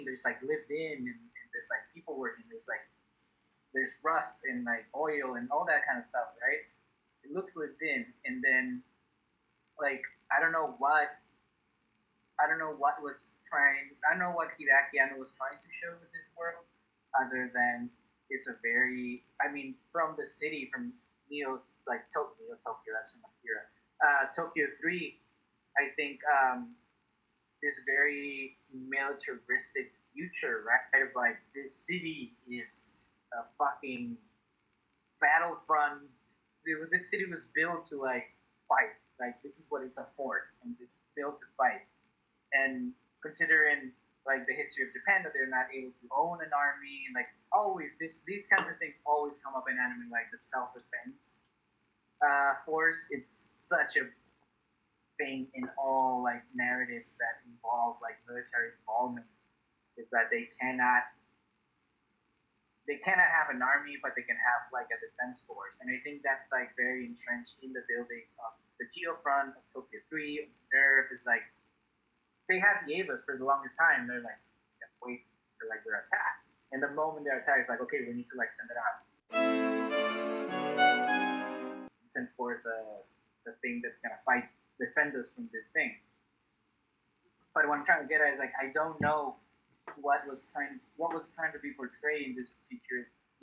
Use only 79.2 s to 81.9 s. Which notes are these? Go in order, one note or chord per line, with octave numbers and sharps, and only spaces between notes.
A3 C4 E4 E5
A3 C#4 F4 D5
D3 F#3 B3 D4 C#5
F#5
G3 C4 D#4 G#5